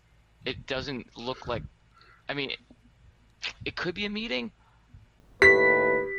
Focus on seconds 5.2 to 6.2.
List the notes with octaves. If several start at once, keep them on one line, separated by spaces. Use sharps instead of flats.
D#2 A2 G4 B4 B6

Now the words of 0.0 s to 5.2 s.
it doesn't look like. I mean, it, it could be a meeting,